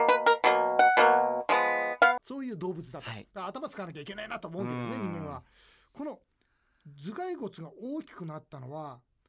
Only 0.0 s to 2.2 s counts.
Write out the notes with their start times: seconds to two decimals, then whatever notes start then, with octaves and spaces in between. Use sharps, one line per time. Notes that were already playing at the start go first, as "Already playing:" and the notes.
Already playing: B2 A#3
0.09 B4
0.26 A#4
0.44 B2 F#3 A#3
0.79 F#5
0.97 B2 F#3 A#3
1.49 F3 G#3 B3
2.02 B3 F5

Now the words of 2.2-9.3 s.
そういう動物だと、はい、頭使わなきゃいけないなと思うけどね人間は。この頭蓋骨が大きくなったのは